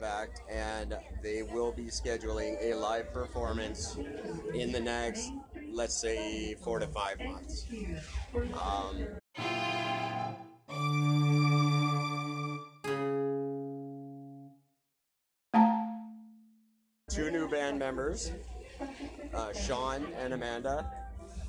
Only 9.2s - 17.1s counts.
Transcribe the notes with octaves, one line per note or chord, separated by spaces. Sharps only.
A#2 F#3 E4 F4 G4 G5
D3 D6
C#3 G#4
A3 F5 A5 A#5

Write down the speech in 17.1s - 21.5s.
two new band members uh, sean and amanda